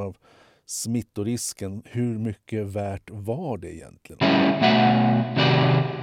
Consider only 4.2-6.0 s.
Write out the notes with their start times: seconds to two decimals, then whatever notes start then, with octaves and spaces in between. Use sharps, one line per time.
4.21 D3 G3 A3 C#4 E4
4.61 B2 A3 F#4 E5 F#5
5.36 C3 D#3 F#4 G4 D5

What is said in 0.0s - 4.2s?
av smittorisken. Hur mycket värt var det egentligen?